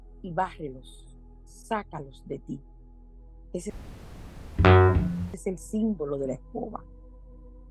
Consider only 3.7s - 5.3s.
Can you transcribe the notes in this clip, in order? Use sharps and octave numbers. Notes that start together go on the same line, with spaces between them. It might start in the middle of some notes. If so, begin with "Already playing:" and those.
F2
F#2
F2